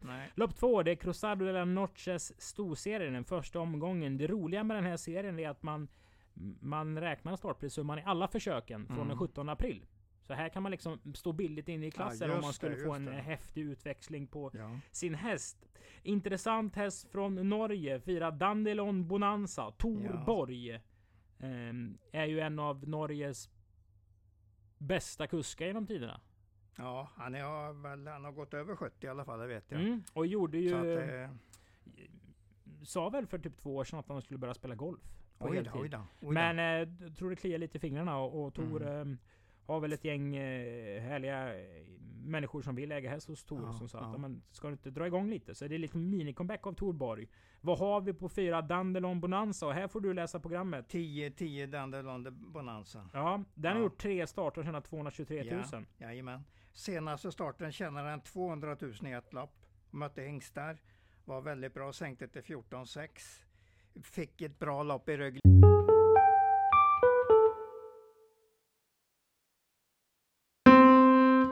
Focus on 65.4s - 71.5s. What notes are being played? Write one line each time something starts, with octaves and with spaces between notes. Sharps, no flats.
F#2
G#4
A4
G5
D6
B4
A4
C4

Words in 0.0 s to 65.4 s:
Nej. Lopp två, det är Cruzado de la Noches storserie, den första omgången. Det roliga med den här serien är att man, man räknar startprissumman i alla försöken från Mm. den 17 april. Så här kan man liksom stå billigt inne i klassen Ja, om man skulle det, få en det. häftig utväxling på Ja. sin häst. Intressant häst från Norge. Firar Dandelon Bonanza. Tor Ja. Ehm, är ju en av Norges bästa kuskar genom tiderna. ja, han, är, väl, han har gått över 70 i alla fall, det vet jag. Mm, och gjorde ju... Att, eh, Sa väl för typ två år sedan att han skulle börja spela golf. På oj, heltid. oj då, oj då. Men eh, tror det kliar lite i fingrarna och, och Tor Mm. eh, har väl ett gäng eh, härliga eh, människor som vill äga häst hos Tor. Ja, som sa ja. att men, ska du inte dra igång lite? Så det är lite mini-comeback av Tor Borg. Vad har vi på fyra? Dandelon Bonanza. Och här får du läsa programmet. 10, 10 Dandelon Bonanza. Ja, den har Ja. gjort tre starter och tjänat 223 000. Ja, jajamän. Senaste starten tjänade han 200 000 i ett lopp. Mötte hingstar. Var väldigt bra, sänkte till 14,6. Fick ett bra lopp i rygg.